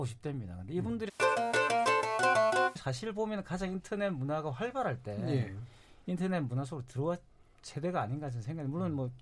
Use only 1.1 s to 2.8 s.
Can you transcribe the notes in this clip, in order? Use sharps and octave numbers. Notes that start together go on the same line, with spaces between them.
D4 A4 C5
A#3
D4 A4 C5
A#3
D4 A4 C5
A3
C4 F#4
A3
C4 F#4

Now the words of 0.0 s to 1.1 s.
50대입니다. 근데 이분들이